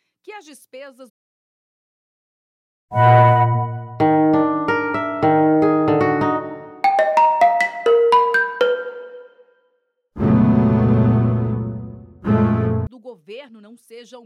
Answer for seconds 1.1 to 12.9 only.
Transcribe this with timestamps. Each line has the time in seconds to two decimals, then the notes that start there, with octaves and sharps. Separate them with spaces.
2.93 A#2 D#5 F#5 B5
4.00 D#3
4.33 D4
4.68 A#4
4.94 E5
5.23 D#3
5.62 G#4
5.88 D3
6.01 F#4
6.21 D#4
6.84 G5
6.99 D#5
7.17 A#5
7.41 F5
7.61 B6
7.86 A#4
8.12 B5
8.34 G6
8.61 B4
10.18 F1 C#2 A#2 F#3 A3 B3
12.25 F#2 A#2 F3 G#3 A3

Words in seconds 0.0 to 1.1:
que as despesas